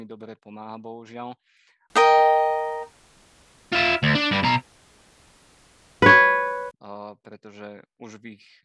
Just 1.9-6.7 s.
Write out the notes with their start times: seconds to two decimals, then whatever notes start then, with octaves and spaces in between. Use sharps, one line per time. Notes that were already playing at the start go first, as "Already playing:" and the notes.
1.95 A#4 D#5 G5
3.73 F4 E5
4.03 D2
4.15 D4
4.31 G2 G3
4.43 B2 A#5
6.02 B4 C#5